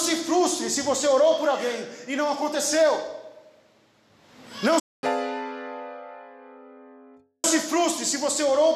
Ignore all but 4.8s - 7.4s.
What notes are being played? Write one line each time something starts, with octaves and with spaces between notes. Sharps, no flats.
C4 G#4 B4 D5 F5 A5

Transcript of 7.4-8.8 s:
se frustre se você orou